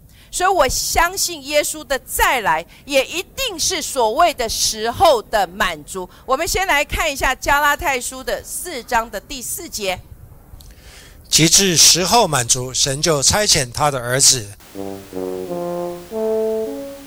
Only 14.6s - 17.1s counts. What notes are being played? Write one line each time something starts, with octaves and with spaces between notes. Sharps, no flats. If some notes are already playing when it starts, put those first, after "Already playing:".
G2
F#2
F3
A3
C#4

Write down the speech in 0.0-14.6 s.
所以我相信耶稣的再来也一定是所谓的时候的满足。我们先来看一下加拉太书的四章的第四节。及至时候满足，神就差遣他的儿子